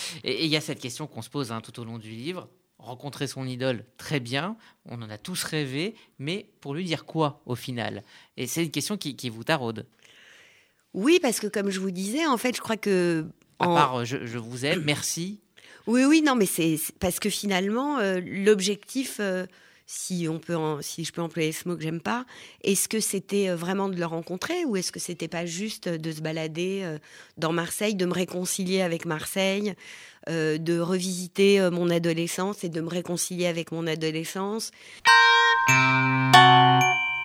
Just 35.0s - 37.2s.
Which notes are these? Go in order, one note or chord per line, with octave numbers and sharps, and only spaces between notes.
A#4 A#5 C6 G6
C3 D7 E7
F#4 A5 F#7 G7
D7